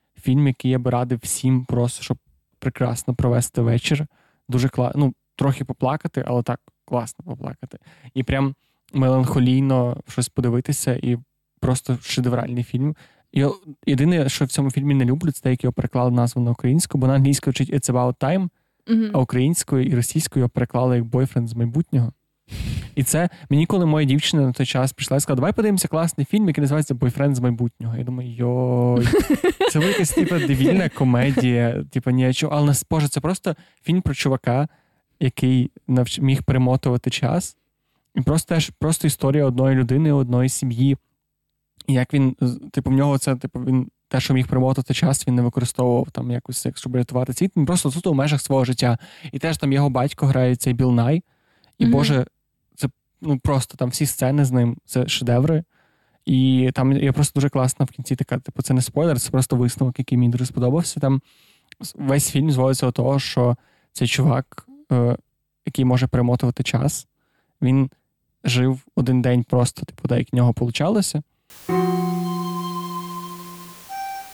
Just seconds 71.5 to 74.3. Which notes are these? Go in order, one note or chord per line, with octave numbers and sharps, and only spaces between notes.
F3 F#4 C6
G5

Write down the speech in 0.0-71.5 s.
фільм, який я би радив всім, просто щоб прекрасно провести вечір. Дуже класно. Ну, трохи поплакати, але так класно поплакати. І прям меланхолійно щось подивитися, і просто шедевральний фільм. І Єдине, що в цьому фільмі не люблю, це те, як його переклали назву на українську, бо на англійську вчить It's About Time, mm-hmm. а українською і російською його переклали як бойфренд з майбутнього. І це мені, коли моя дівчина на той час прийшла і сказала, давай подивимося класний фільм, який називається Бойфренд з майбутнього. Я думаю, йой, це якась типу, дивільна комедія, типу, ніячого. Але Боже, це просто фільм про чувака, який навч... міг перемотувати час. І просто теж просто історія одної людини, одної сім'ї. І як він, типу, в нього це, типу, він те, що міг перемотати час, він не використовував там якось, щоб рятувати світ. Він просто тут у межах свого життя. І теж там його батько грає цей Біл Най. І mm-hmm. Боже, це ну просто там всі сцени з ним, це шедеври. І там є просто дуже класна в кінці така, типу, це не спойлер, це просто висновок, який мені дуже сподобався. Там весь фільм зводиться до того, що цей чувак який може перемотувати час, він жив один день просто, типу, так як в нього получалося,